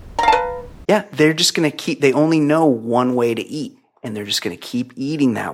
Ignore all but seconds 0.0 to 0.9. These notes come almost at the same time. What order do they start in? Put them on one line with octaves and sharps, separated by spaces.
A#5 F5 A5 B4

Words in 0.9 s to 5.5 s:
yeah, they're just going to keep. They only know one way to eat, and they're just going to keep eating that